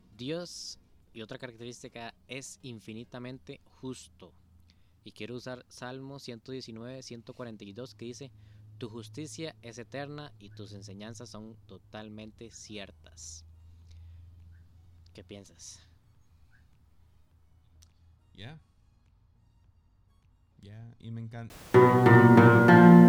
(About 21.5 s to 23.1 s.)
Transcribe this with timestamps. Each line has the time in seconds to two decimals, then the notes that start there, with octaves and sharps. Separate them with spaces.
21.74 B2
22.06 A#2
22.37 A#2
22.68 F3